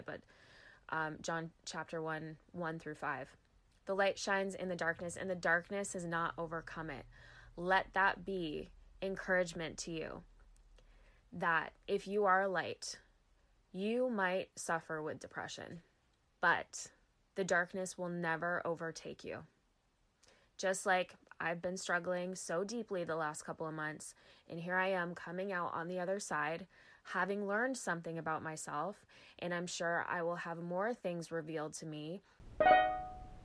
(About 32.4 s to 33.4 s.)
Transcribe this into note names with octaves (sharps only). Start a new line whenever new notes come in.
D#5
F#5
D#5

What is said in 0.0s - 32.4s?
it, but um, John chapter 1, 1 through 5. The light shines in the darkness, and the darkness has not overcome it. let that be encouragement to you that if you are a light, you might suffer with depression, but the darkness will never overtake you. Just like I've been struggling so deeply the last couple of months, and here I am coming out on the other side, having learned something about myself, and I'm sure I will have more things revealed to me